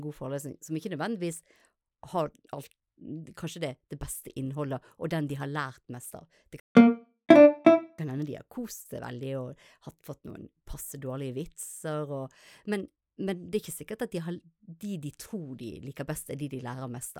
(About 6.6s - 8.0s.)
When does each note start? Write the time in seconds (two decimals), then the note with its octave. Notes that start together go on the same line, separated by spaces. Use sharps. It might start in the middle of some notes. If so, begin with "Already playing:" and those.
6.77 A#3
7.30 E4
7.35 D4
7.66 E4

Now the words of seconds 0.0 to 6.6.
en god forelesning, som ikke nødvendigvis har alt Kanskje det, det beste innholdet, og den de har lært mest av. Det